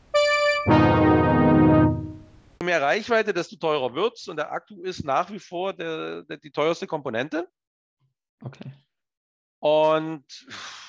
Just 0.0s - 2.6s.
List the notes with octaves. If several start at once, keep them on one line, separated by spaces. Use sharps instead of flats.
D5 D7
F2 G#2 B2 D#3 D#4